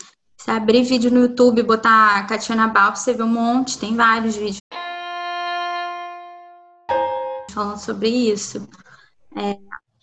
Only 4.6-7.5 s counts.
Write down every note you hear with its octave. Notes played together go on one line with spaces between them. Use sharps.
F4
C5 G#5 A#5